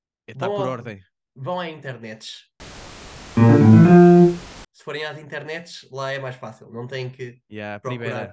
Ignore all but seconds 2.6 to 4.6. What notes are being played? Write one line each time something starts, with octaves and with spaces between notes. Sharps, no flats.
A#2
D3
A2
E3
F3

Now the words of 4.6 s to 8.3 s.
Se forem às internets, lá é mais fácil, não têm que Yeah, procurar primeira.